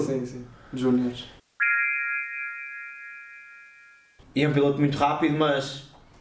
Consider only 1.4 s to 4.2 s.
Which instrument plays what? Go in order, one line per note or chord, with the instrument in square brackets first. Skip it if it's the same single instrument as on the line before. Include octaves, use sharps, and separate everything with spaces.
[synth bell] F6 G#6 A#6 C7 D7 D#7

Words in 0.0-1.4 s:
Sim, sim. Júniors.